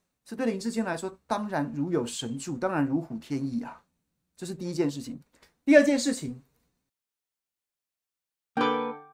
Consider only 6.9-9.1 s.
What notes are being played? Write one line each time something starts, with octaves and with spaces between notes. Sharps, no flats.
D3 A#3 A4 B4 G5 D6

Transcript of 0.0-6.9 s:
这对林志坚来说当然如有神助，当然如虎添翼啊，这是第一件事情。第二件事情。